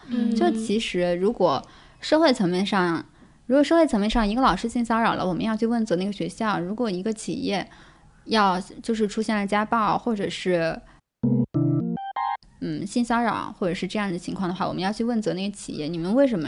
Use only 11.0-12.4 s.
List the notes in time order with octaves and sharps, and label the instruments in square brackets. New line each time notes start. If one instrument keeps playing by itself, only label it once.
[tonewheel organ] C3 G#3 A#3 B3
C3 D#3 D4 E4
F3 A#3
G5
G5 G#5 A#5 C6